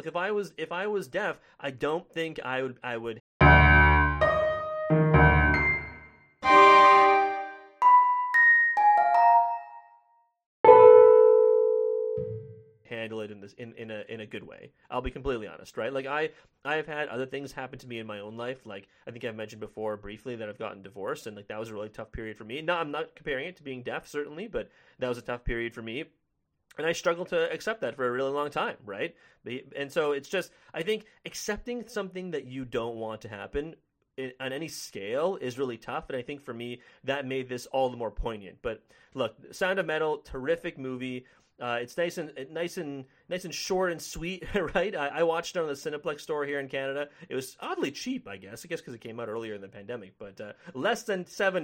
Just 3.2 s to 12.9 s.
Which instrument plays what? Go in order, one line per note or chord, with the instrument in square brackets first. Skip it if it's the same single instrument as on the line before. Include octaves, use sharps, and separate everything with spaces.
[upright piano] D2
D#5
D#3
D2
C7
[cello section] D#4 G4 D5 [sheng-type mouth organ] G5 [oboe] C6
[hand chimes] B5
A#6
G#5
F5
A#5
[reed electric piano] A4 B4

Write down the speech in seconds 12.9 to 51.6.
handle it in this in, in a in a good way. I'll be completely honest, right? Like I I've had other things happen to me in my own life. Like I think I've mentioned before briefly that I've gotten divorced and like that was a really tough period for me. No, I'm not comparing it to being deaf certainly, but that was a tough period for me and I struggled to accept that for a really long time, right? And so it's just, I think accepting something that you don't want to happen on any scale is really tough. And i think for me that made this all the more poignant. But look sound of metal terrific movie. Uh, it's nice and nice and nice and short and sweet, right? I, I, watched it on the Cineplex store here in Canada. It was oddly cheap, I guess. I guess because it came out earlier in the pandemic, but uh, less than seven